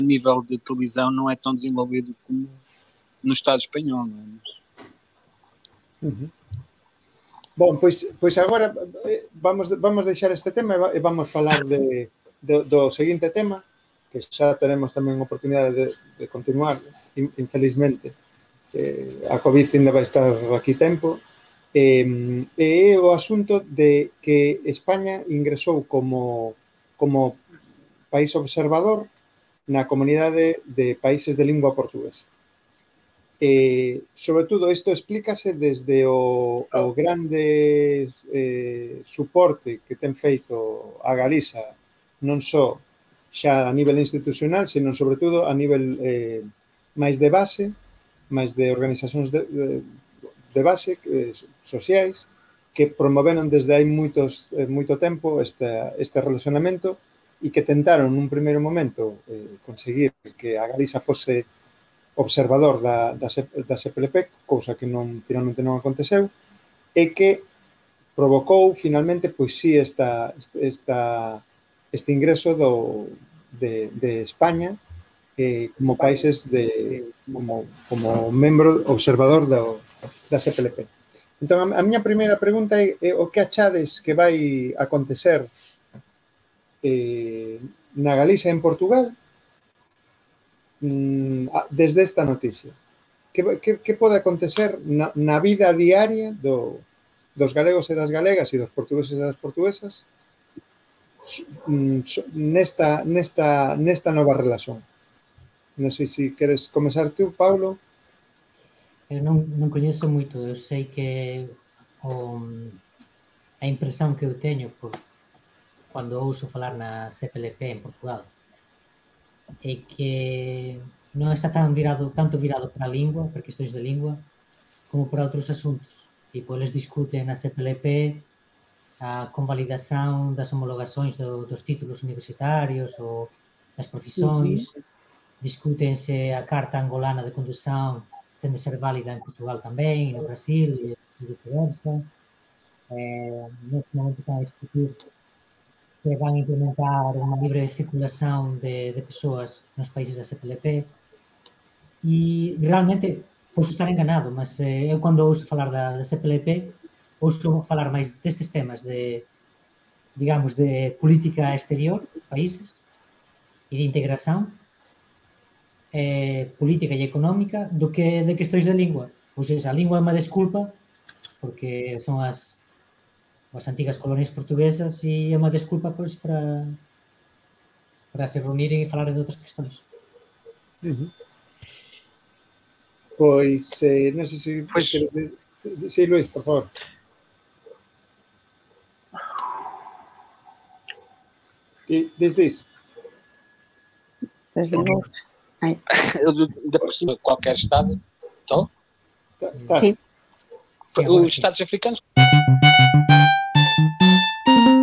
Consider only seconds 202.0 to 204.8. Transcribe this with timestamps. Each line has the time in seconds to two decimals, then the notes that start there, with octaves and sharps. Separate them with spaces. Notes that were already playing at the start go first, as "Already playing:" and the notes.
202.17 C3 F#5
202.33 D3
202.48 C3
202.63 D3 F#5
202.79 C3
202.94 D3
203.09 D3 G5
203.55 D3 A5
203.78 D#3
204.01 F#3 A5
204.47 C4 A#5
204.56 A#3
204.66 C4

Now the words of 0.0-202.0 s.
nível de televisão não é tão desenvolvido como no Estado espanhol. É? Uhum. Bom, pois, pois agora eh, vamos, vamos deixar este tema e va- vamos falar de, do, do seguinte tema, que xa teremos tamén oportunidade de, de continuar, in- infelizmente. eh, a COVID ainda vai estar aquí tempo, eh, e é o asunto de que España ingresou como, como país observador na comunidade de países de lingua portuguesa. Eh, sobre todo, isto explícase desde o, o ah. grande eh, suporte que ten feito a Galiza, non só xa a nivel institucional, senón, sobre todo, a nivel eh, máis de base, mas de organizacións de, de, de base eh, sociais que promoveron desde hai moitos, eh, moito tempo este, este relacionamento e que tentaron nun primeiro momento eh, conseguir que a Galiza fose observador da, da, da CPLP, cousa que non finalmente non aconteceu, e que provocou finalmente pois si esta, esta, este ingreso do, de, de España eh, como países de como, como membro observador do, da CPLP. Entón, a, a miña primeira pregunta é, é o que achades que vai acontecer eh, na Galicia e en Portugal mm, desde esta noticia? Que, que, que pode acontecer na, na vida diaria do, dos galegos e das galegas e dos portugueses e das portuguesas mm, nesta, nesta, nesta nova relación? Non sei se queres comenzar tú, Paulo. Eu non, non coñezo moito, eu sei que o, a impresión que eu teño por cando ouso falar na CPLP en Portugal é que non está tan virado, tanto virado para a lingua, para questões de lingua, como para outros asuntos. Tipo, eles discuten na CPLP a convalidación das homologações do, dos títulos universitarios ou das profissões, discútense a carta angolana de condução ten de ser válida en Portugal tamén, e no Brasil, e viceversa. Eh, neste momento están a discutir van a implementar unha libre circulación de, de persoas nos países da CPLP. E realmente, posso estar enganado, mas eh, eu cando ouso falar da, da CPLP, ouso falar máis destes temas de, digamos, de política exterior dos países e de integración, eh, política e económica do que de questões de lingua. Seja, a lingua é desculpa porque son as as antigas colonias portuguesas e é unha desculpa pois, para para se reunirem e falar de outras questões. Pois, eh, non sei se Pois- sí, Luis, por favor. Desde isso, Desde logo. Ainda por cima, qualquer Estado, então? Sim. Os sim. Estados africanos,